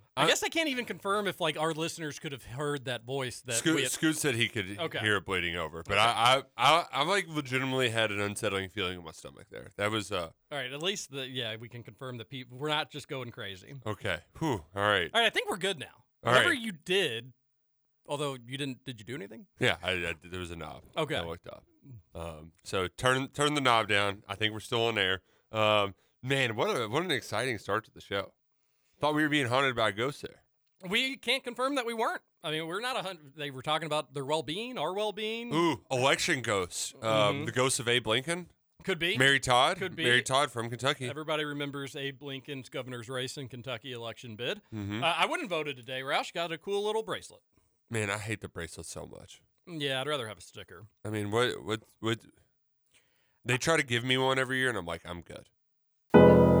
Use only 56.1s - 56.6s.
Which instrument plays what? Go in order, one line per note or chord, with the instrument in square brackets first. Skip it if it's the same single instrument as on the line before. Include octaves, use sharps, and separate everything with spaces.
[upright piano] F1 F2 F3 G#3 G#4 B4